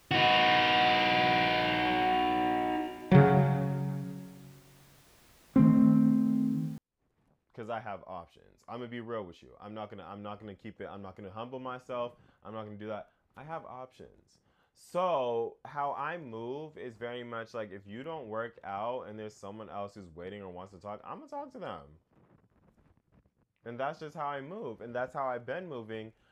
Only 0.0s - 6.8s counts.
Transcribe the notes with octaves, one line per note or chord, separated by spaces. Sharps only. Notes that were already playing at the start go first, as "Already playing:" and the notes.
D#4 F#4
C#3 F#3
D#3 A3 C4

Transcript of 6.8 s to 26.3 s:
because I have options. I'm gonna be real with you. I'm not gonna I'm not gonna keep it. I'm not gonna humble myself. I'm not gonna do that. I have options. So how I move is very much like if you don't work out and there's someone else who's waiting or wants to talk, I'm gonna talk to them. And that's just how I move, and that's how I've been moving.